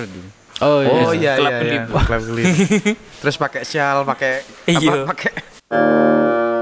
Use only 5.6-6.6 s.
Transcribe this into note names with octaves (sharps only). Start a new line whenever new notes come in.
D#2 A#2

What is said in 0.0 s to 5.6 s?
itu. Oh Oh iya. iya iya, iya. Kelap kelip. Terus pakai shawl, pakai Iya. apa? Pakai